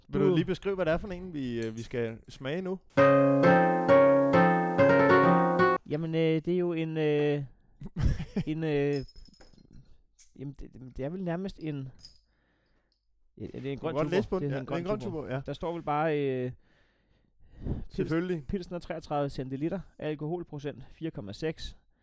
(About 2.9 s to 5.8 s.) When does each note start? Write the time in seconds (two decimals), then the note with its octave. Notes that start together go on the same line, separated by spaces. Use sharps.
2.97 C#3 C5 D#5
3.43 F3 C4 D#4 A4 C5
3.89 C#3 A#4 C#5
4.33 F3 C4 D#4 A4 C5
4.78 C#3 C5
4.89 A#4
4.99 A4
5.09 F#4 A#4
5.23 F3 C4 D#4
5.59 F#4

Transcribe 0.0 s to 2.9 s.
Vil du lige beskrive, hvad det er for en, vi, øh, vi skal smage nu?